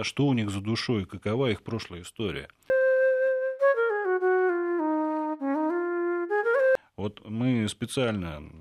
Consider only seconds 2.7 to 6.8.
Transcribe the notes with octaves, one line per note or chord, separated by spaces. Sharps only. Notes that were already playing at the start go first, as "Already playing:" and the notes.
Already playing: C5
C#5
A#4
G#4
F#4
F#4
F4
D#4
C#4
D#4
F4
G#4
A#4
C#5
C5